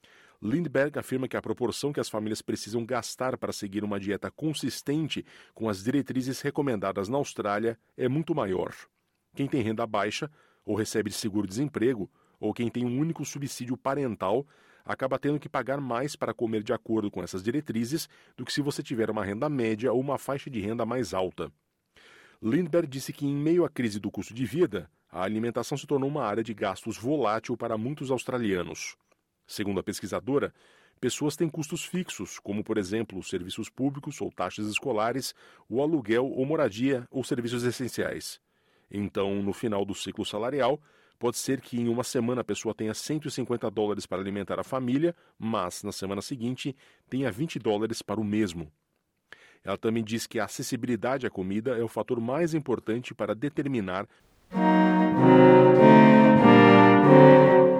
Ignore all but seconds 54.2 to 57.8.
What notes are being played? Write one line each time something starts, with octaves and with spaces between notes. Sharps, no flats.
F#3 A#3 D#4
C3 D#3 F#3 C4
D3 A3 C4 D#4
A#2 G3 A#3 D4
D3 F#3 C4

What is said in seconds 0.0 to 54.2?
Lindbergh afirma que a proporção que as famílias precisam gastar para seguir uma dieta consistente com as diretrizes recomendadas na Austrália é muito maior. Quem tem renda baixa, ou recebe seguro-desemprego, ou quem tem um único subsídio parental acaba tendo que pagar mais para comer de acordo com essas diretrizes do que se você tiver uma renda média ou uma faixa de renda mais alta. Lindbergh disse que, em meio à crise do custo de vida, a alimentação se tornou uma área de gastos volátil para muitos australianos. Segundo a pesquisadora, pessoas têm custos fixos, como, por exemplo, serviços públicos ou taxas escolares, o aluguel ou moradia ou serviços essenciais. Então, no final do ciclo salarial, Pode ser que em uma semana a pessoa tenha 150 dólares para alimentar a família, mas na semana seguinte tenha 20 dólares para o mesmo. Ela também diz que a acessibilidade à comida é o fator mais importante para determinar